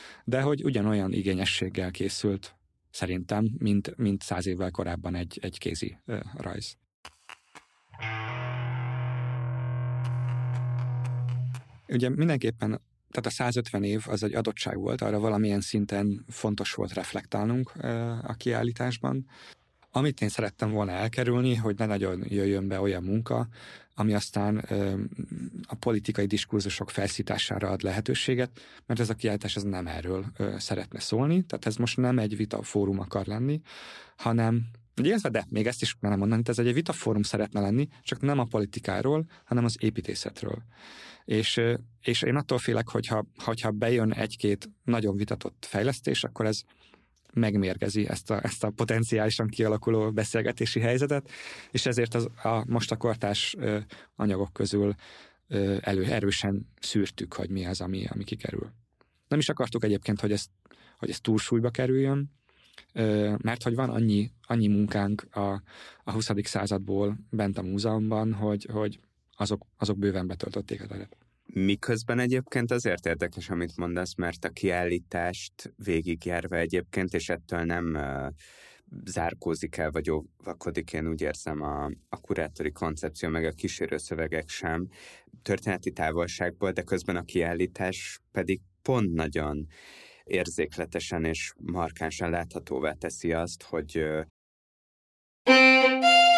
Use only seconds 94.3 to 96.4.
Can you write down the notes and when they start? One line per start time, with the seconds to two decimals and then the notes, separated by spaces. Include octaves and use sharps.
95.47 C4
96.03 F5